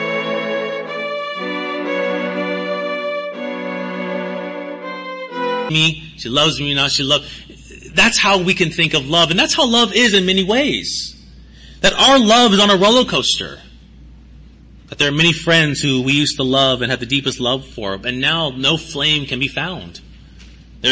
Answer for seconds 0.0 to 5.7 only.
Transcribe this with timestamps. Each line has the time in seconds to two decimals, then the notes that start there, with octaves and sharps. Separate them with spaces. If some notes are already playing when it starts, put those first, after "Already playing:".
Already playing: E3 A3 C4 C#5
0.88 D5
1.37 F#3 B3 D4
1.86 C#5
2.35 D5
3.34 F#3 B3 D4 C#5
4.83 C5
5.31 F3 A3 C4 B4